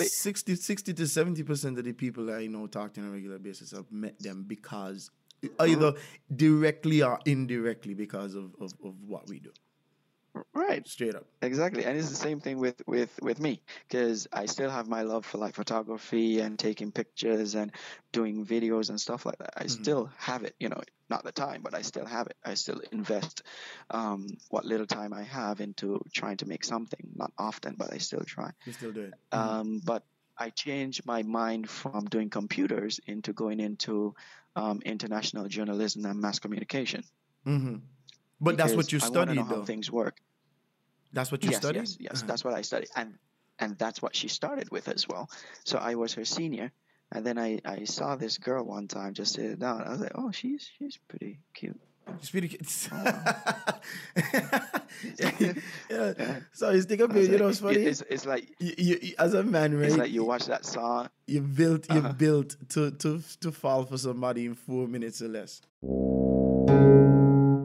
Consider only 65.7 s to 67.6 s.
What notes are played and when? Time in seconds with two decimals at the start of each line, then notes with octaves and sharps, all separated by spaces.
65.83 C2
66.68 C#3